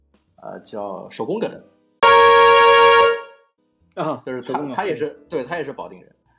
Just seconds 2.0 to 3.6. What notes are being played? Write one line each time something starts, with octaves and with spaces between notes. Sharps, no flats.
A#4 C#5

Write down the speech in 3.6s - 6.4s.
啊，就是他他也是对他也是保定人。